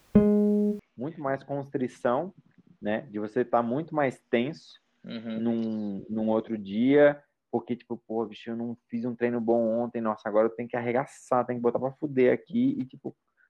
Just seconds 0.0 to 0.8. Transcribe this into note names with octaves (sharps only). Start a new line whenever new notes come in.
G#3